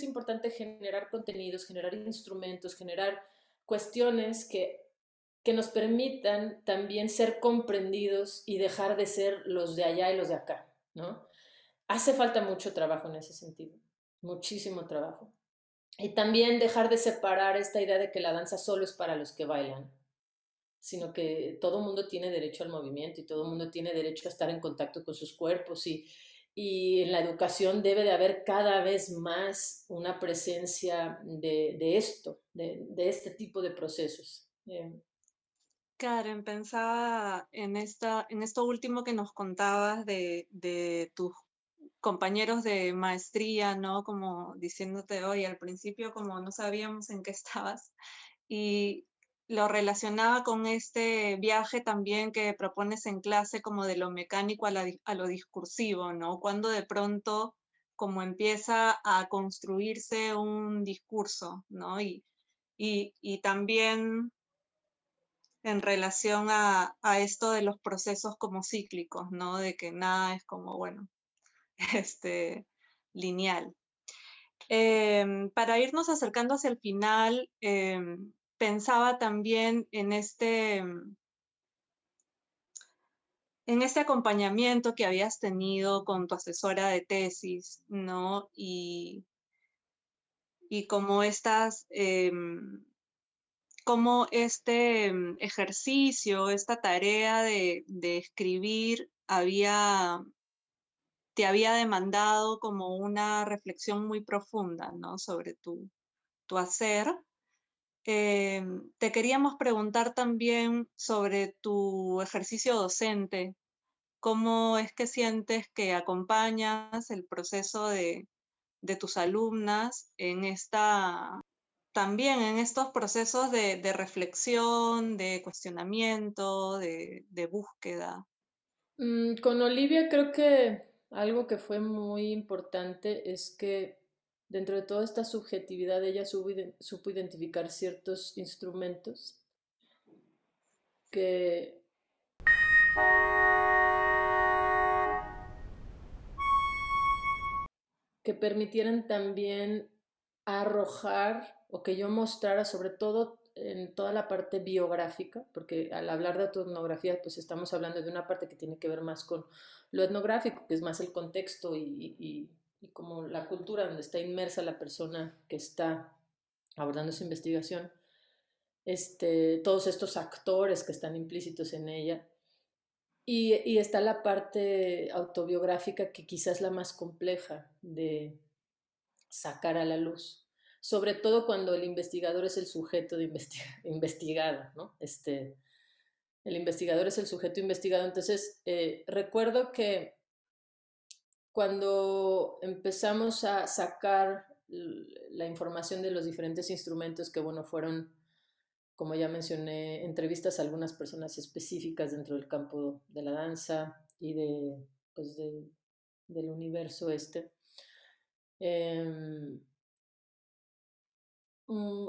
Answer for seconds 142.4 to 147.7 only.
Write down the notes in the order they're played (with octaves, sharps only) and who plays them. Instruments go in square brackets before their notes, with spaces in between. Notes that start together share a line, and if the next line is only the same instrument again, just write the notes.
[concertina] D#6 [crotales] A#6
[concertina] D#4 F#4 G#4
[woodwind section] C#6